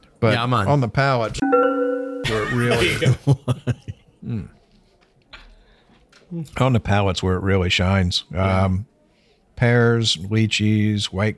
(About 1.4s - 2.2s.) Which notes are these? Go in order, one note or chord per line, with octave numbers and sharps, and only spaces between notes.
C#4
B4
C5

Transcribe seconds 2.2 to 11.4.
where it really. Mm. On the palates where it really shines. Um, pears, lychees, white